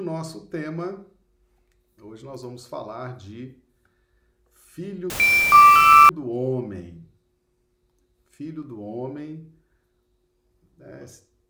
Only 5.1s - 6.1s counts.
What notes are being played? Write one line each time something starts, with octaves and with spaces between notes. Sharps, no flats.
D7
D6
E6
D7